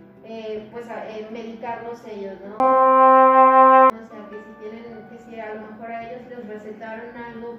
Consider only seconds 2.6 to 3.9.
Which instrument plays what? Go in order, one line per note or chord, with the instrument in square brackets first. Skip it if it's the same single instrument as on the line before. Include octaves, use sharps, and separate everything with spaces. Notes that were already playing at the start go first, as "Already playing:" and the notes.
Already playing: [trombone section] C4